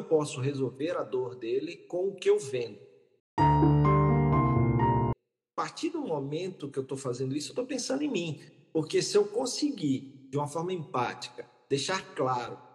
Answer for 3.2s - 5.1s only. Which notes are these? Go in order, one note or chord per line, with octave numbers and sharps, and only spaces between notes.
D2 A#5
D3
G3 C6
A#3
C2 C6
A#2
G3 A#5